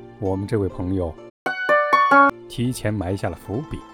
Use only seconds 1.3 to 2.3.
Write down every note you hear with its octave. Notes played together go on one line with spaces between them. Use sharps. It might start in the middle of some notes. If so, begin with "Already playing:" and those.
F#5
D5
C#6
C#4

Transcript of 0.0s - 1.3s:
我们这位朋友